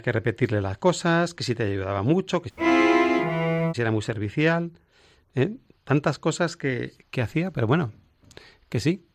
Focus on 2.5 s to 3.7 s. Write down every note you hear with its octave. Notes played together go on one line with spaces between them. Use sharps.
C4 E4 F4 G#4
E3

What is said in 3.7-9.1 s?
si era muy servicial. ¿eh? Tantas cosas que, que hacía, pero bueno, que sí,